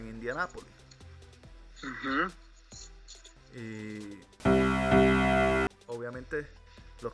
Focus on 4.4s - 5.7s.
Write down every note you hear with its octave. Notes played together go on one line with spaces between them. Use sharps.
C2
C2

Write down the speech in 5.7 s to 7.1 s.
obviamente los